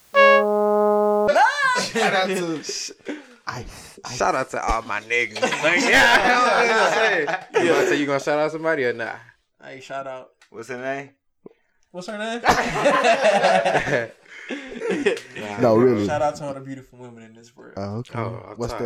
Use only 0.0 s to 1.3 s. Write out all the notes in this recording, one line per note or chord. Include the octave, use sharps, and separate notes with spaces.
G#3 C#5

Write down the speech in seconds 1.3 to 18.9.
Shout out to Ice. Ice. shout out to all my niggas. like, yeah, I know what I'm saying. You gonna say you gonna shout out somebody or not? Hey, shout out. What's her name? What's her name? No, really. Shout out to all the beautiful women in this world. Oh, okay. Oh, what's tired.